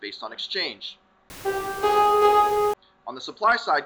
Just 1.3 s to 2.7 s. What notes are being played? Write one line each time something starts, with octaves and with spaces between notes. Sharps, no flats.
G4
G#4
G#4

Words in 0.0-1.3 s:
based on exchange.